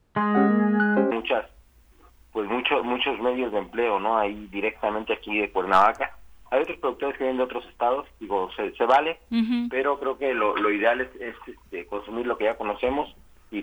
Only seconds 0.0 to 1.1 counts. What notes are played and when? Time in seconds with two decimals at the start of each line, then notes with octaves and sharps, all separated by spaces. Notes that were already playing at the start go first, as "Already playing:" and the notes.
0.16 G#3 G#4 C6
0.35 C#4 G4 F#5
0.50 A#3
0.80 F#6
0.97 C#4 G4 C5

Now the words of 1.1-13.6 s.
muchas, pues muchos muchos medios de empleo, ¿no? Ahí directamente aquí de Cuernavaca. Hay otros productores que vienen de otros estados, digo, se, se vale, pero creo que lo, lo ideal es, es este, consumir lo que ya conocemos y